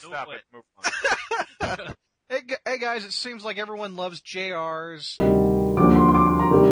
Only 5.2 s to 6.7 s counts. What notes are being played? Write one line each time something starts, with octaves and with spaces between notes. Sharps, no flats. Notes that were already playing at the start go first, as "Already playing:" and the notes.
Already playing: D2 C3 D#3 G3 D#5
D#2 D3 F3 D6
C6
C6
D6
C6
A#5
C3 D#3 G3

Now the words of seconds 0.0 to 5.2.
stop it. Move on. Hey, hey guys, it seems like everyone loves JR's,